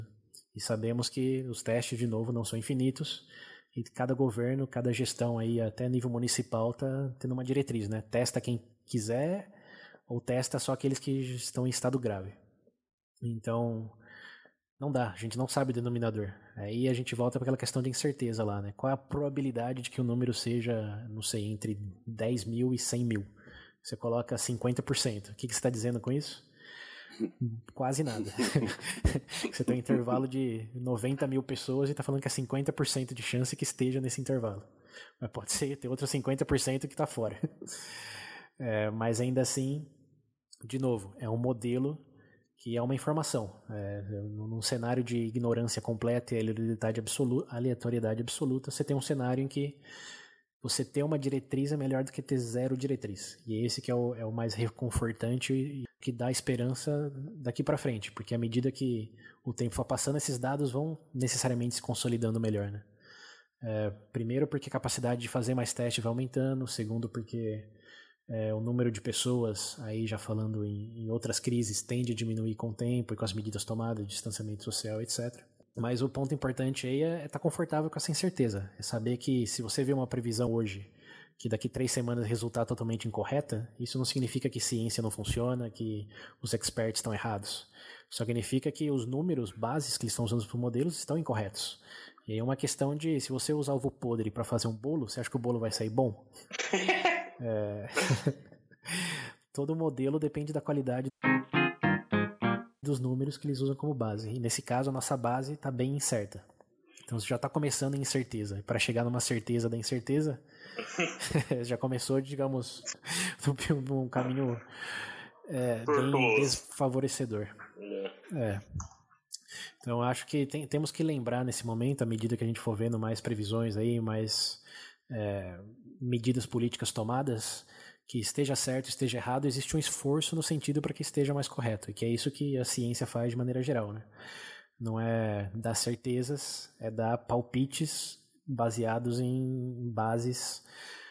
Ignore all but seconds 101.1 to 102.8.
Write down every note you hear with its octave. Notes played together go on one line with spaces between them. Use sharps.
C3 D#3 G#3 C4 D#4
D3 F3 C4 F4 G#4
G2 D#3 A#3 F4
G#2 F3 G#3
A#2 G3 A#3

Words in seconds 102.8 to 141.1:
dos números que eles usam como base. E nesse caso, a nossa base está bem incerta. Então você já está começando em incerteza. Para chegar numa certeza da incerteza, já começou, digamos, num caminho é, bem desfavorecedor. É. é. Então acho que tem, temos que lembrar nesse momento, à medida que a gente for vendo mais previsões aí, mais é, medidas políticas tomadas, que esteja certo, esteja errado, existe um esforço no sentido para que esteja mais correto, e que é isso que a ciência faz de maneira geral, né? Não é dar certezas, é dar palpites baseados em bases